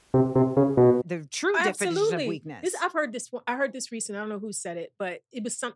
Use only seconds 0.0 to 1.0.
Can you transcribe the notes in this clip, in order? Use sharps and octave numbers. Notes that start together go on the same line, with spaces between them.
C3
C3
C#3
B2